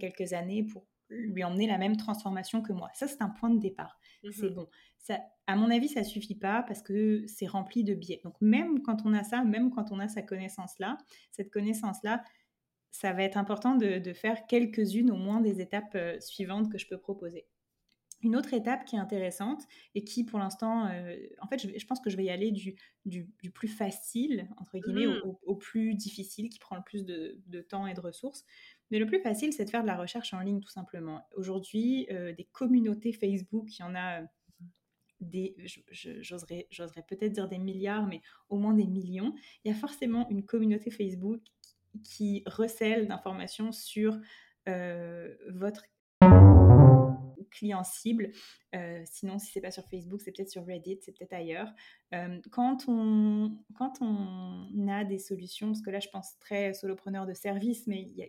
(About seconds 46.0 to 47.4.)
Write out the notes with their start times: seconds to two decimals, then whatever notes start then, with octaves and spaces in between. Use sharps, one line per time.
46.22 F#3
46.32 F#2
46.39 G2
46.53 E2
46.58 F#2
46.70 B2
46.77 D3
46.82 C3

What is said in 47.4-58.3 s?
client cible. Euh, sinon, si c'est pas sur Facebook, c'est peut-être sur Reddit, c'est peut-être ailleurs. Euh, quand, on, quand on a des solutions, parce que là, je pense très solopreneur de service, mais il